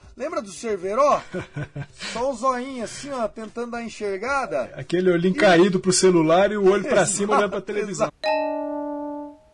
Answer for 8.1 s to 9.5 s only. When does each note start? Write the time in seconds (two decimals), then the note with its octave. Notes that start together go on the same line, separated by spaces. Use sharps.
8.24 D4 D#5 G#5 A5